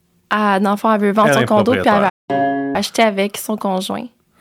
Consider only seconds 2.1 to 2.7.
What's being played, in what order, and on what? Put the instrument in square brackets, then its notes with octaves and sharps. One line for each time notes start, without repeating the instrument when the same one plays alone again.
[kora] C#3